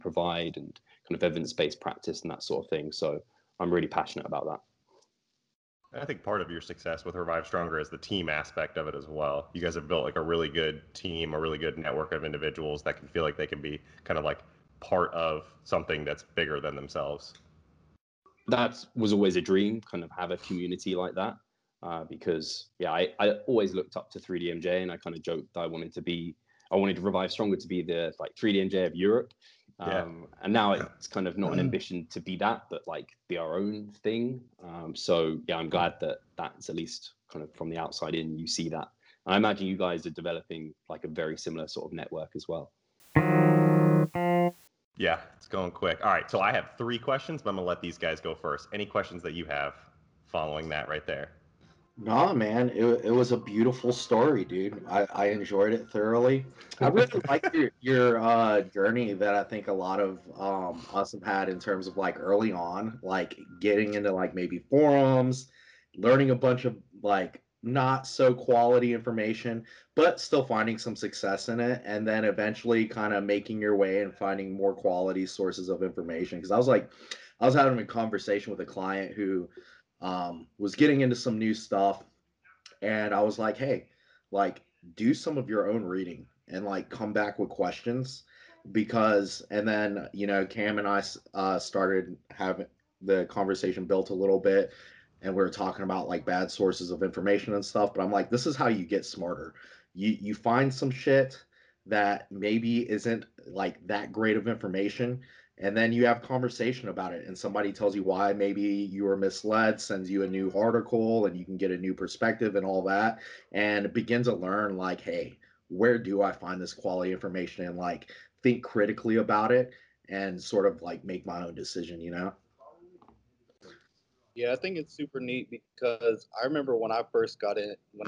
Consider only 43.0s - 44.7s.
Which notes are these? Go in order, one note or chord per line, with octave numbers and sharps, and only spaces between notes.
D#3 F3 F#3
F3